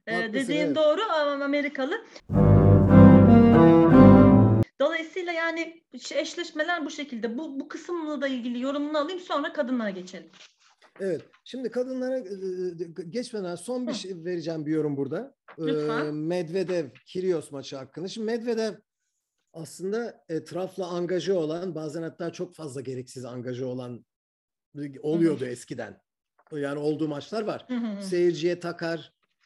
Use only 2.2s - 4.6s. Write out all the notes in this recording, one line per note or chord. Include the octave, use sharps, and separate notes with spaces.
G#1 G2
G#1 G2 E3 G3 C4
G#1 A#3
E3
G1 G#2 G3 C4
A2